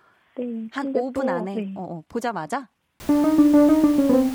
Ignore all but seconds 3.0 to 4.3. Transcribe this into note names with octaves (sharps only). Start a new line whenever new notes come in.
D4
D#4
D4
D4
D#4
D4
C#4
B3
C4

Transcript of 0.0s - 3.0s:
네. 한 근데 5분 또, 안에 네. 어, 어, 보자마자